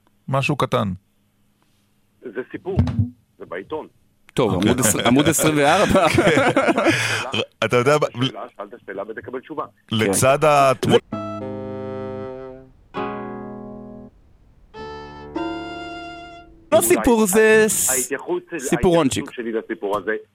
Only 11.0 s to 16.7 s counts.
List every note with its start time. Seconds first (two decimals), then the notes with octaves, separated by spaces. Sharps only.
11.13 G#2 E5
11.41 C3
12.94 B2 G#3 C#4 B4
14.75 D2 A4
15.36 E4 F4 C#5 F5